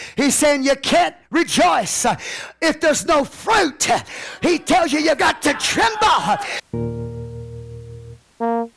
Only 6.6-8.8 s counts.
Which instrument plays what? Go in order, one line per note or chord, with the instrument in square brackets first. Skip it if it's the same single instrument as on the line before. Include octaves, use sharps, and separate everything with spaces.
[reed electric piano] D#2 A#2 A#4
[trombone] A#3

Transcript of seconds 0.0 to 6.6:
He's saying you can't rejoice uh, if there's no fruit. He tells you you got to tremble.